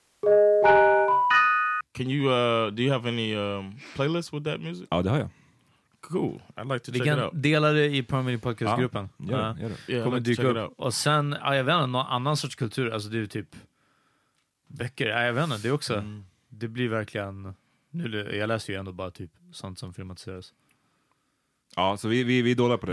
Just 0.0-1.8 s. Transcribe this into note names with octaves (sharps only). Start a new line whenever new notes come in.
G#4 D#5
G4 D#5 G#5 A#5 F#6 D7
B5
D#6 F#6 A6 A#6 D#7 F#7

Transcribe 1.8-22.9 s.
Can you, uh, do you have any um, playlists with that music? Ja, det har jag. Cool. I'd like to Vi check it kan out. dela det i Permanent Podcast-gruppen. Ja, gör det, gör det. Yeah, I'd kommer like dyka upp. Och sen, ja, jag vet inte, någon annan sorts kultur, alltså det är ju typ böcker. Ja, jag vet inte, det är också, Mm. det blir verkligen, nu, jag läser ju ändå bara typ sånt som filmatiseras. Ja, så vi, vi, vi är dåliga på det.